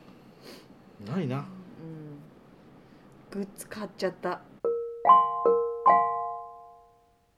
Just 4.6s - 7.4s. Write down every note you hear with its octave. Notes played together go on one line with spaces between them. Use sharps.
A#4
F5 G#5 C6
A#4
F5 G#5 C6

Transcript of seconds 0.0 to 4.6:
ないな。うん。グッズ買っちゃった